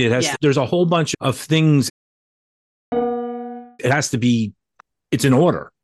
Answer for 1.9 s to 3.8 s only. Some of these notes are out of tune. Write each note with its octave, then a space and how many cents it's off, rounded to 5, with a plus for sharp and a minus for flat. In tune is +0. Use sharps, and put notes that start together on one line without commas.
A#3 +45 F#5 -5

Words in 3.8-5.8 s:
It has to be. It's in order.